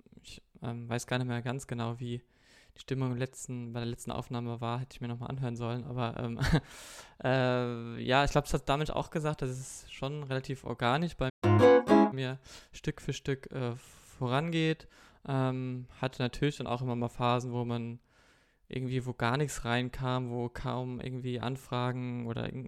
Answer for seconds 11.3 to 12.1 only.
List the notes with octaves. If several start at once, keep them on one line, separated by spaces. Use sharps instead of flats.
G#2 F4
A#3 B3 C#4 F4 B4 F#5
G3 G#3 C#4 E4